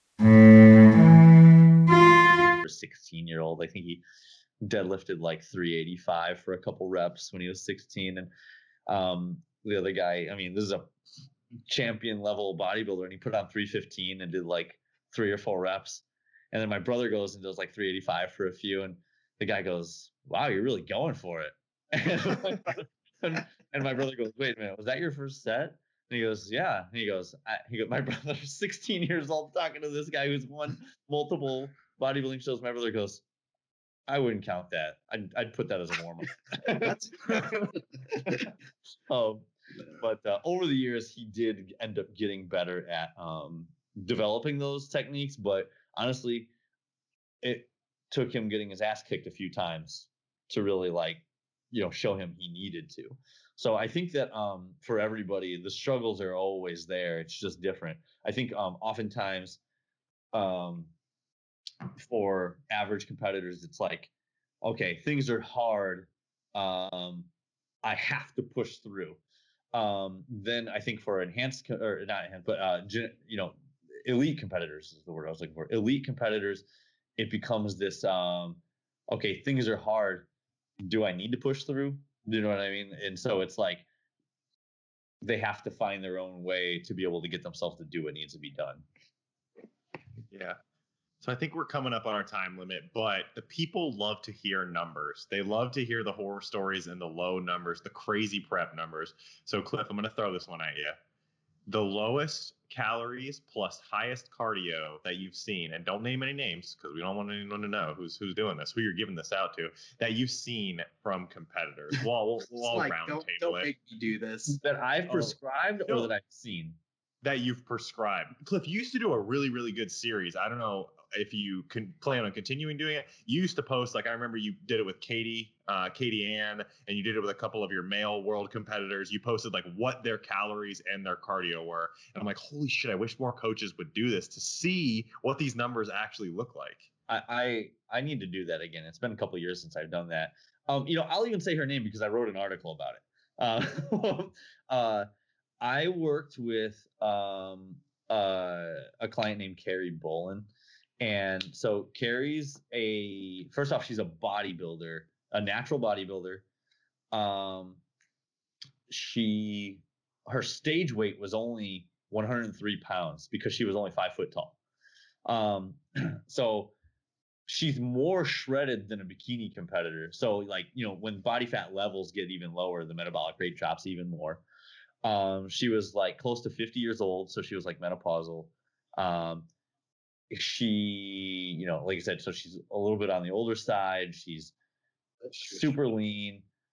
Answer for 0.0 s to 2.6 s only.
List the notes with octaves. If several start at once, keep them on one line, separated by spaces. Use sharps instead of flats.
A2
E3
F4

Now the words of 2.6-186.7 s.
a 16 year old i think he deadlifted like 385 for a couple reps when he was 16 and um the other guy i mean this is a champion level bodybuilder and he put on 315 and did like three or four reps and then my brother goes and does like 385 for a few and the guy goes wow you're really going for it and, and my brother goes, "Wait a minute, was that your first set?" And he goes, "Yeah." And he goes, I, "He goes, my brother's 16 years old, talking to this guy who's won multiple bodybuilding shows." My brother goes, "I wouldn't count that. I'd, I'd put that as a warm up." um, but uh, over the years, he did end up getting better at um, developing those techniques. But honestly, it took him getting his ass kicked a few times to really like you know show him he needed to. So i think that um for everybody the struggles are always there. It's just different. I think um oftentimes um for average competitors it's like okay things are hard um i have to push through. Um then i think for enhanced or not enhanced but uh you know elite competitors is the word i was looking for. Elite competitors it becomes this um okay things are hard do I need to push through? You know what I mean? And so it's like they have to find their own way to be able to get themselves to do what needs to be done. Yeah. So I think we're coming up on our time limit, but the people love to hear numbers. They love to hear the horror stories and the low numbers, the crazy prep numbers. So Cliff, I'm going to throw this one at you. The lowest calories plus highest cardio that you've seen, and don't name any names because we don't want anyone to know who's who's doing this, who you're giving this out to, that you've seen from competitors. Well, we'll, we'll all like, round don't, table don't it. make me do this. That I've Oh. prescribed No. or that I've seen. that you've prescribed. Cliff, you used to do a really, really good series. I don't know if you can plan on continuing doing it. You used to post, like I remember you did it with Katie, uh, Katie Ann, and you did it with a couple of your male world competitors. You posted like what their calories and their cardio were. And I'm like, holy shit, I wish more coaches would do this to see what these numbers actually look like. I, I I need to do that again. It's been a couple years since I've done that. Um, you know, I'll even say her name because I wrote an article about it. Uh, uh, I worked with um, uh, a client named Carrie Bolin, and so Carrie's a first off, she's a bodybuilder, a natural bodybuilder. Um, she her stage weight was only 103 pounds because she was only five foot tall. Um, so she's more shredded than a bikini competitor. So like, you know, when body fat levels get even lower, the metabolic rate drops even more. Um, she was like close to 50 years old, so she was like menopausal. Um, she, you know, like I said, so she's a little bit on the older side. She's super lean.